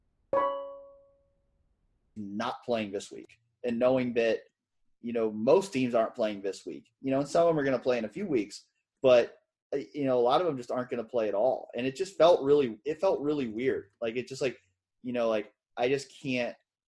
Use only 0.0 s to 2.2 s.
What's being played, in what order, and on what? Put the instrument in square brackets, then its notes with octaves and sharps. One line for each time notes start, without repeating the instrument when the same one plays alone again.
[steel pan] C#5 B5